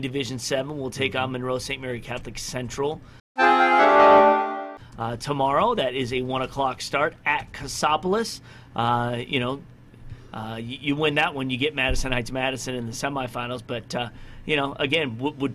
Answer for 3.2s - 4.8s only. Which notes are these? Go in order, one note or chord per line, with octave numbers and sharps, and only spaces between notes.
C4 F4 G#4 G5 A5
F5 G5
F5
A3 D4 G4 E5 F#5
D#5 F5